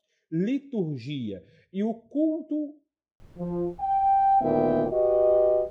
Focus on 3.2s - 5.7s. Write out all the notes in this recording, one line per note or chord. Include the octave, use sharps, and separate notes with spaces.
F3
G5
D2 A#2 D#3 B3 E5 G5
F#4 G4 B4 D#5